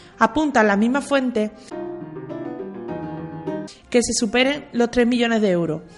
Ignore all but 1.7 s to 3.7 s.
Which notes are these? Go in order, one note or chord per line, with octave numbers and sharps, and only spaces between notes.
C2 D#4 F4
C2
D#3
C3
A#2 D4 E4
B3
G3
A#2
E2 D#4
D#3
E2
D#3
G3 D#4